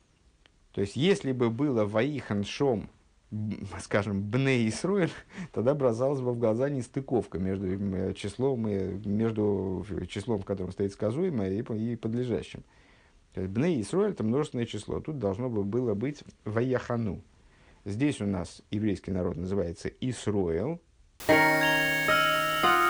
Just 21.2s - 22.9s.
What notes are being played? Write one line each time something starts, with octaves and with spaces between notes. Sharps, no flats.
D#3 C#4 A#4 A#6 C#7
G#6 F7 G7
D#5 E6 F6
F4 F#5 D#6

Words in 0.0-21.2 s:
То есть, если бы было Ваихан Шом, скажем, Бне Исруэль, тогда бросалась бы в глаза нестыковка между числом, между числом, в котором стоит сказуемое, и, и подлежащим. Бней Исруэль– это множественное число. Тут должно было быть Ваяхану. Здесь у нас еврейский народ называется Исруэл.